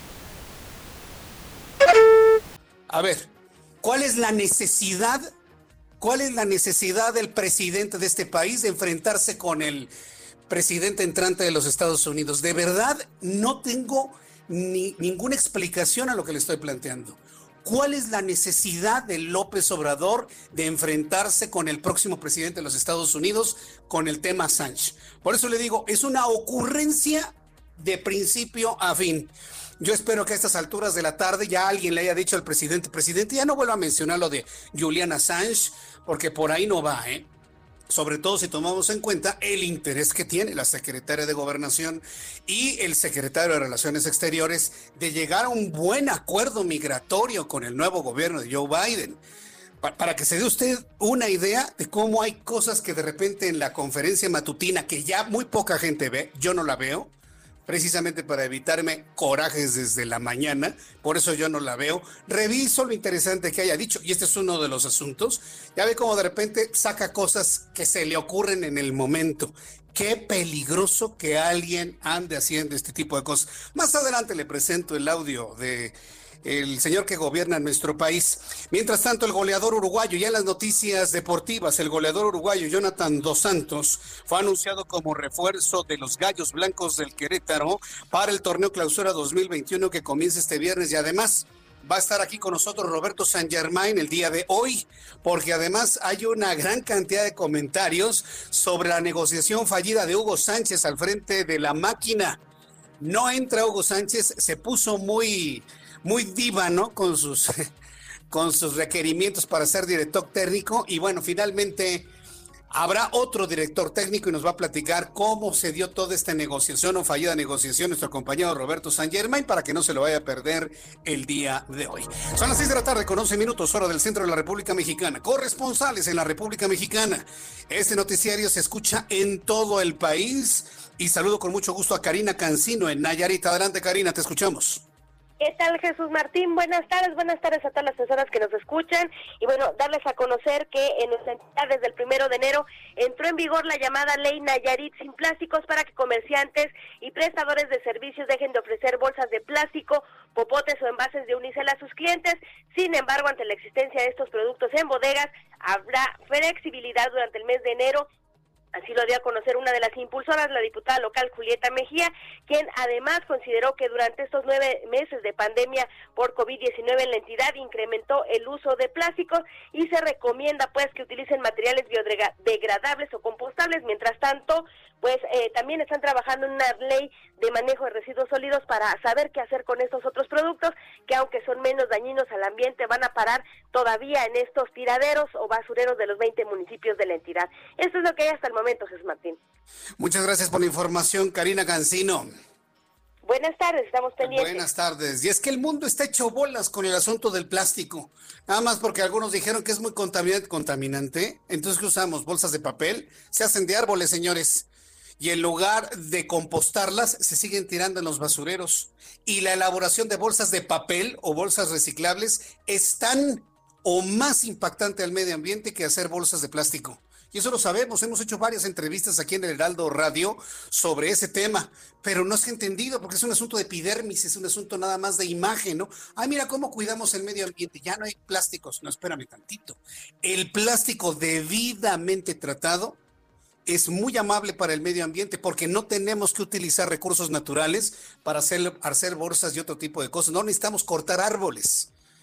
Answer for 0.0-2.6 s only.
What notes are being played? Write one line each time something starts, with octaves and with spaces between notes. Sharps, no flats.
C#5
F5
A4